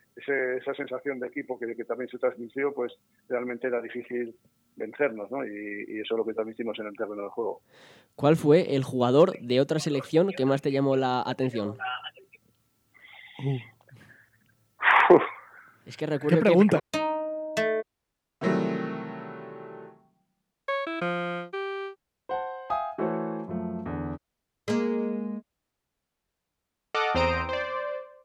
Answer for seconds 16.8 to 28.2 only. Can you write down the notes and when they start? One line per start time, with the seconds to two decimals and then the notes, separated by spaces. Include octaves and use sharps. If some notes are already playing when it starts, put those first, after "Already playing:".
16.93 D#4
17.57 A3
18.41 C3 D#3 E3 F#3 G3 A3
20.68 C#5
20.86 E4
21.02 F3
21.53 G4
22.29 C5 F#5 A5
22.70 E5 F5 G5 G#5 D#6
22.98 E3 A3 F#4 A4 C5 C#5
23.48 F#2 F3 A3
23.86 E2 D3
24.68 G#3 A#3
26.94 A4 D#5 F#5 D6 F6
27.15 E2 C4 C5 A#5 D#6 D7
27.49 C5 D5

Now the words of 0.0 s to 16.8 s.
ese- esa sensación de equipo que, que también se transmitió, pues realmente era difícil vencernos, ¿no? Y, y eso es lo que transmitimos en el terreno del juego. ¿Cuál fue el jugador de otra selección que más te llamó la atención? Es que recuerdo que, pregunta?